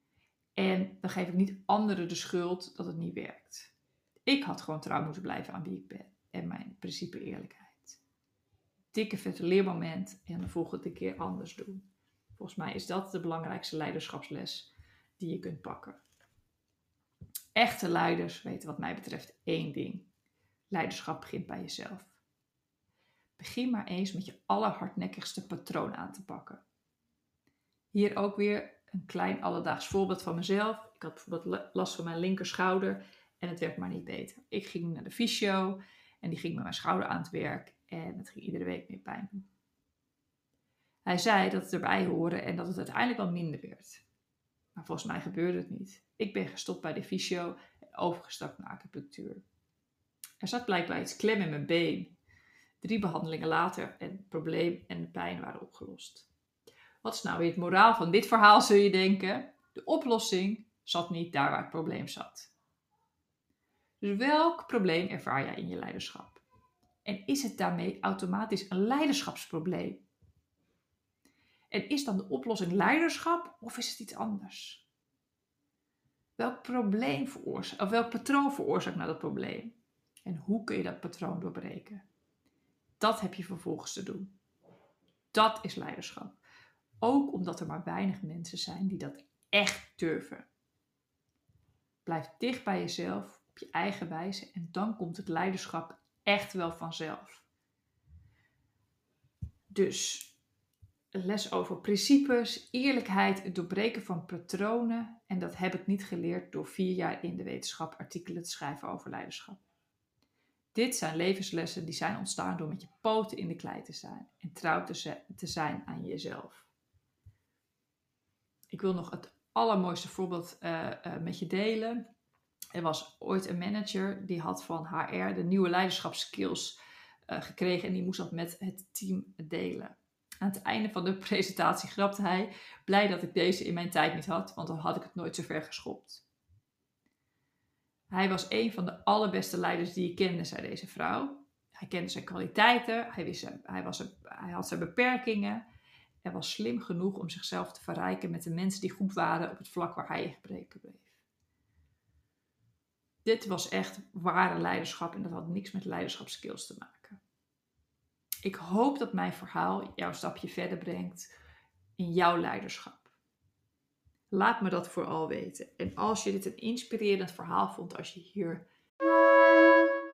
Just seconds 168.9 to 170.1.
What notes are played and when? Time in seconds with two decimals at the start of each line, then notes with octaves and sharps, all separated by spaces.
169.01 E4 C#5